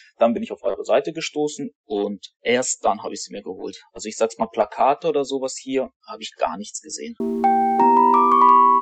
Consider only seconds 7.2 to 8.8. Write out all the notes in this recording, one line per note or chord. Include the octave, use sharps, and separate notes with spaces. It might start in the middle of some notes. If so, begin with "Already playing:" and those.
Already playing: A#3 E4 G4
G5
B3 E4 G4 A#5
B5
D6
C#6
B5
C#6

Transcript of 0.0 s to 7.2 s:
dann bin ich auf eure Seite gestoßen und erst dann habe ich sie mir geholt. Also ich sag's mal, Plakate oder sowas hier habe ich gar nichts gesehen.